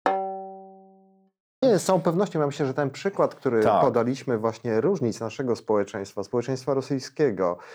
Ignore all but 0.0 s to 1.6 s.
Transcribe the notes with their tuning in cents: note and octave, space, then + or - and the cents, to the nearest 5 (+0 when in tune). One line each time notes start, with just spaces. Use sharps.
G3 -35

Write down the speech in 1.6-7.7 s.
Nie, z całą pewnością ja myślę, że ten przykład, który Tak. podaliśmy właśnie różnic naszego społeczeństwa, społeczeństwa rosyjskiego,